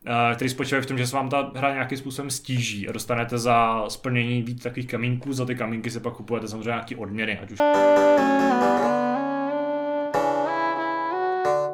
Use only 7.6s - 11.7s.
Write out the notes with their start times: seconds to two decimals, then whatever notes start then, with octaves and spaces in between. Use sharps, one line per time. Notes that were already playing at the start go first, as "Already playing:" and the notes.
Already playing: D4
7.74 G3 B3
7.96 G3 B3
8.18 F#3 A3 C#4
8.39 F#3 A3
8.51 B3
8.61 E3 G3
8.77 C#3
8.83 D3 B3
9.16 C#4
9.49 D4
10.14 C#3 E3 D4
10.47 E4
10.79 E4
11.12 F#4
11.45 D3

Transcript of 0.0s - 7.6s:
který spočívají v tom, že se vám ta hra nějakým způsobem stíží a dostanete za splnění víc takových kamínků, za ty kamínky se pak kupujete samozřejmě nějaký odměny, ať už